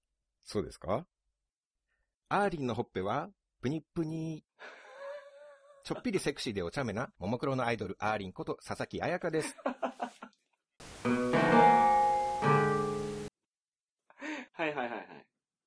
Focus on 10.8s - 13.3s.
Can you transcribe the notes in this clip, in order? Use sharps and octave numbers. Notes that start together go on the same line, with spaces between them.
B2
E3 G3 A#3 D#4 F#4 C5
A#3 C5 G#5
G#2 D3 G4